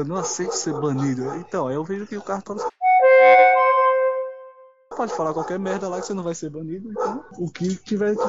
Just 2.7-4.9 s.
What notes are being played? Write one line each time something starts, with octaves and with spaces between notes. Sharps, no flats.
F#5
C5
F#5
C5
C6
C5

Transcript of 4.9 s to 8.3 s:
pode falar qualquer merda lá que você não vai ser banido. Então, o que tiver que